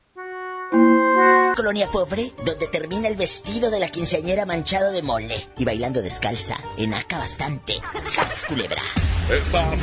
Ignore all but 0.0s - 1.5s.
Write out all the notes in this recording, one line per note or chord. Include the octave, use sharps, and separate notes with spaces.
F#4
A#3 E4 C5
F#4